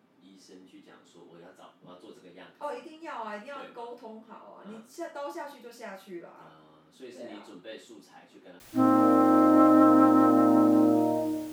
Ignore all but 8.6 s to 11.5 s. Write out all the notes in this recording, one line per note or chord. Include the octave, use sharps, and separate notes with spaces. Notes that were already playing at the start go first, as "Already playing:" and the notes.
A#2 C4 D#4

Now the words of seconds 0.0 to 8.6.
医生去讲说，我要找，我要做这个样子。哦，一定要啊，一定要沟通好啊！你下刀下去就下去了。啊，所以是你准备素材去跟他。